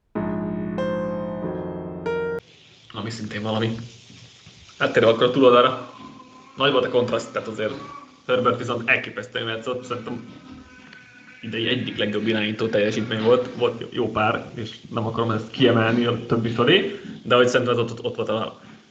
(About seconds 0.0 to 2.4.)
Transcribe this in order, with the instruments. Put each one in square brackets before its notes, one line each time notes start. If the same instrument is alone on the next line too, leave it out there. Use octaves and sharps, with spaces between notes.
[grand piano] A#1 G#2 F3
C5
F2 D#3 F#3
A#4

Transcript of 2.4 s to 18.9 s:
ami szintén valami. Hát tényleg akkor a túloldalra. Nagy volt a kontraszt, tehát azért Herbert viszont elképesztően játszott, szerintem idei egyik legjobb irányító teljesítmény volt, volt jó pár, és nem akarom ezt kiemelni a többi felé, de hogy szerintem ott, ott, ott volt a